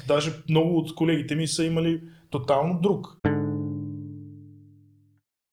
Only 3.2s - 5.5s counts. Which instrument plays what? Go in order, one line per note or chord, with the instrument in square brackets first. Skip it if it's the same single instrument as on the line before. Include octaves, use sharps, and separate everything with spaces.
[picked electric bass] G#2 D3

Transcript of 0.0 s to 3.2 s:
Даже много от колегите ми са имали тотално друг.